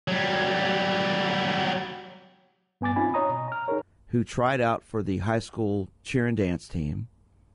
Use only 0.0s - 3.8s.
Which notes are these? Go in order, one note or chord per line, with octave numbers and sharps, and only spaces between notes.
F#3 G3
G2 B3 G#5 D6 A6
C4 C#4 D#4 F4 G#5 B5
C#5 D#5 A#5 D#6
B2
A#5 F6
D#4 G#4 A#4 C#5